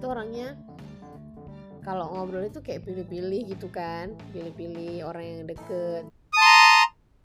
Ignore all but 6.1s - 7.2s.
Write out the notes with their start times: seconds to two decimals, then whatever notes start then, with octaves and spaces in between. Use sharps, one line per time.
6.33 D#6
6.37 A5
6.41 C6
6.45 A#5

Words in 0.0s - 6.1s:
itu orangnya kalau ngobrol itu kayak pilih-pilih gitu kan pilih-pilih orang yang deket